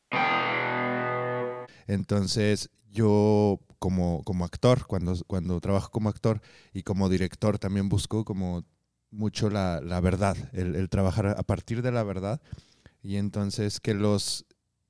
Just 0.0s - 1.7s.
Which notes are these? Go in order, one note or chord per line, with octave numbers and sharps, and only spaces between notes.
B2 G5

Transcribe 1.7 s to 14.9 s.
Entonces yo como, como actor, cuando, cuando trabajo como actor y como director también busco como mucho la, la verdad, el, el, trabajar a partir de la verdad y entonces que los,